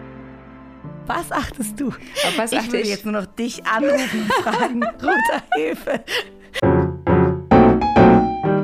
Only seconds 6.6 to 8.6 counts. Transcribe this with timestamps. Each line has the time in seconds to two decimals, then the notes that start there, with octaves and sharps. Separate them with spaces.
6.62 F2 C#3 F#3
7.07 F2 C#3 F#3
7.51 B1 A#2 F#3 A3 C4 G5
7.81 G#5
7.96 B1 A#2 F#3 A3 C4 G5
8.43 D#3 G3